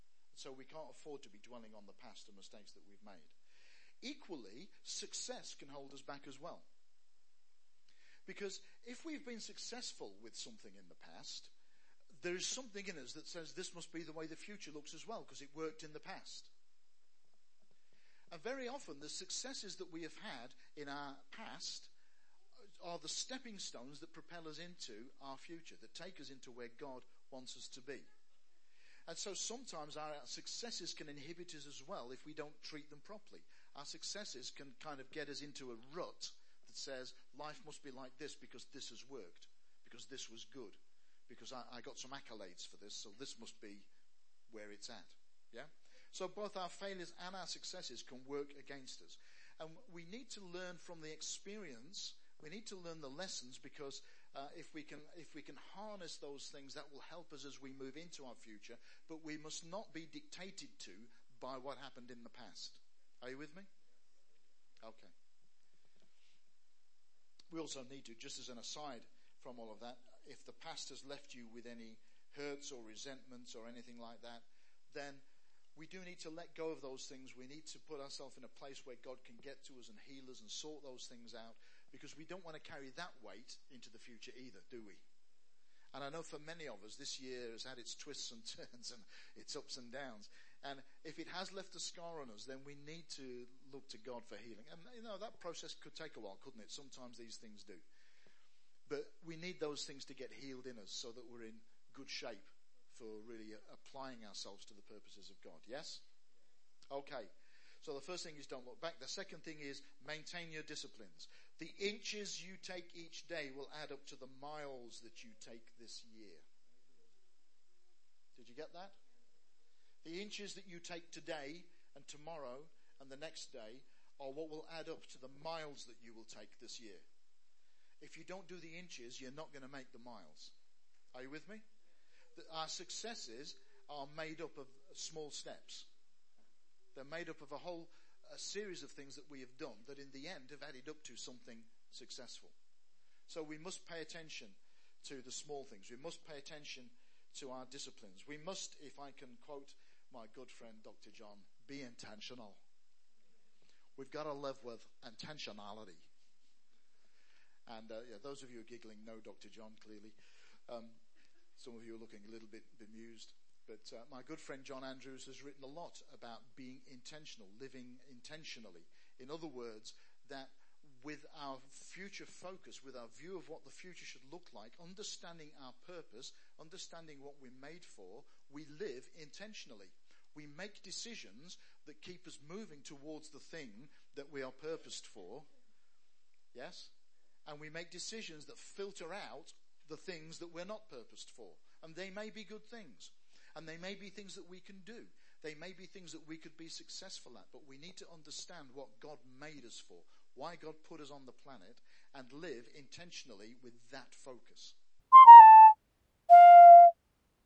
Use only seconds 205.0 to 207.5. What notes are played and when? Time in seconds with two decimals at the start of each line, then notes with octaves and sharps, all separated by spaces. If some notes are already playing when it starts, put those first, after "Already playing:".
205.12 C6
205.26 A#5
205.39 A5
206.30 F5